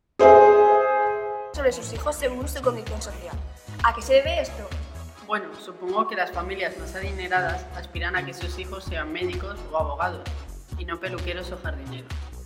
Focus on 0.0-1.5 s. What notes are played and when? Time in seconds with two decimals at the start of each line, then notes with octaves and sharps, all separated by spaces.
0.19 G#4 C5 E5 G#5